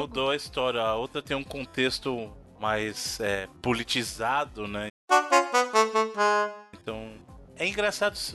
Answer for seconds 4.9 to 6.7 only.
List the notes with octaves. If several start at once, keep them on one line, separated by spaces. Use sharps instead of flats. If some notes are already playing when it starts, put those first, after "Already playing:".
D4 F#4
C#4 F4
B3
A3
A3
G#3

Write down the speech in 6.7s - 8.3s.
Então. É engraçado